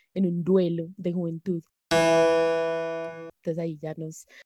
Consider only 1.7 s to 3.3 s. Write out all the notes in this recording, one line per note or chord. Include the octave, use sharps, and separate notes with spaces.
E3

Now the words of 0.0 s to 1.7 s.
en un duelo de juventud.